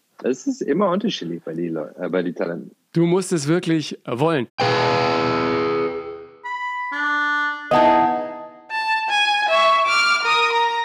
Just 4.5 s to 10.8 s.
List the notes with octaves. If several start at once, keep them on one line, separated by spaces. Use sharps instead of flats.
G#4 B4 G5
B5
D4
B3 D#4 E4 G#4 D#5 F#5 A5
A5
G#5
E5 C#6
D6 F6
A#4 D#6
A#5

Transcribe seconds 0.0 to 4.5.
Das ist immer unterschiedlich bei den äh, Talenten. Du musst es wirklich wollen.